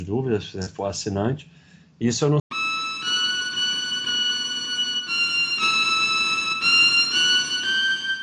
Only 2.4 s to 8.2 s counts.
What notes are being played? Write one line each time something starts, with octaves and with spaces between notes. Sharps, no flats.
E6
F#6
F#6
F#6
F6
E6
F6
F#6
G6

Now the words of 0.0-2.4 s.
dúvidas, se você for assinante. Isso eu não